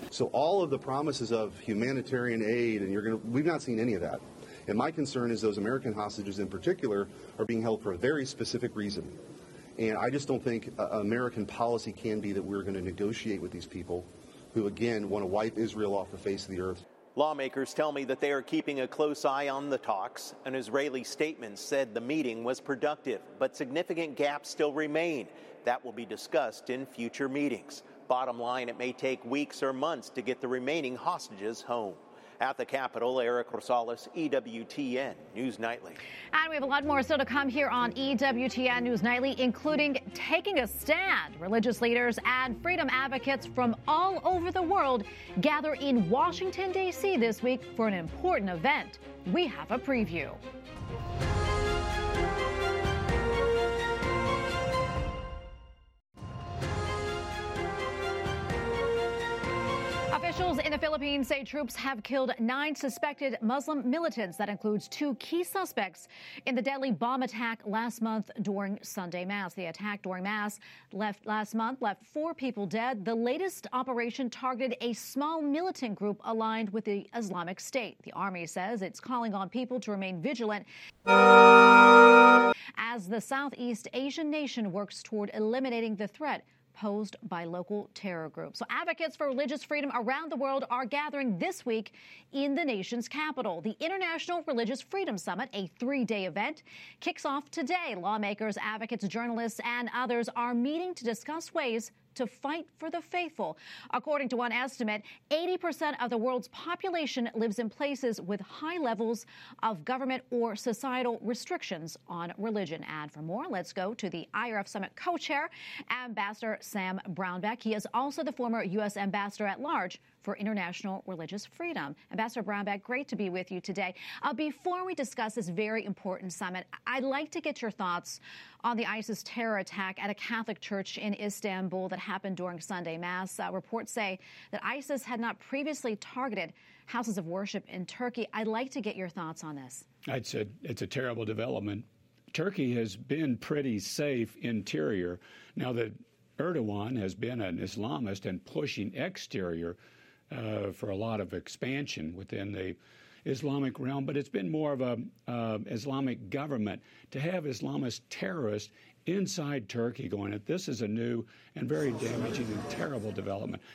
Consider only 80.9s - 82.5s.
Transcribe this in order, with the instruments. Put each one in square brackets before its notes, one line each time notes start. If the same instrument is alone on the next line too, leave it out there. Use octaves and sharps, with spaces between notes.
[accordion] G3 B3 A#4 D#6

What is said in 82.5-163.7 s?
as the Southeast Asian nation works toward eliminating the threat posed by local terror groups. So advocates for religious freedom around the world are gathering this week in the nation's capital. The International Religious Freedom Summit, a three-day event, kicks off today. Lawmakers, advocates, journalists, and others are meeting to discuss ways to fight for the faithful. According to one estimate, 80% of the world's population lives in places with high levels of government or societal restrictions on religion. And for more, let's go to the IRF Summit co chair, Ambassador Sam Brownback. He is also the former U.S. Ambassador at Large for International Religious Freedom. Ambassador Brownback, great to be with you today. Uh, before we discuss this very important summit, I'd like to get your thoughts on the ISIS terror attack at a Catholic church in Istanbul that happened during Sunday Mass. Uh, reports say that ISIS had not previously targeted houses of worship in Turkey. I'd like to get your thoughts on this. It's a, it's a terrible development. Turkey has been pretty safe interior. Now that Erdogan has been an Islamist and pushing exterior, uh, for a lot of expansion within the Islamic realm, but it's been more of a uh, Islamic government to have Islamist terrorists inside Turkey going. This is a new and very damaging and terrible development.